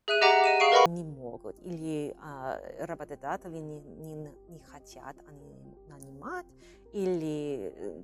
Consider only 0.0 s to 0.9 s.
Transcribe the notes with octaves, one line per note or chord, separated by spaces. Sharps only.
G#4 E5 F#6 D#7
G4 D#5 E5 F#5 A#5 D6
D#5 D#7 E7
G#4 F5 C#6 C7 D7
A#4 B4 D#5 F#5 B5 C#6